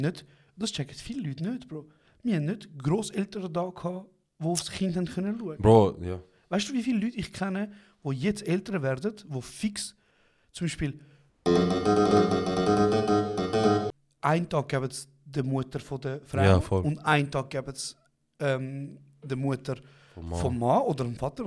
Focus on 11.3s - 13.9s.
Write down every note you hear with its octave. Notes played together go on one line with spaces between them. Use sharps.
F2
F#2
F#2
G#2
G#2
F#2
G#2
F#2
F#2
F#2
F#2
G#2
G#2
A2
G#2
F#2
A2
G#2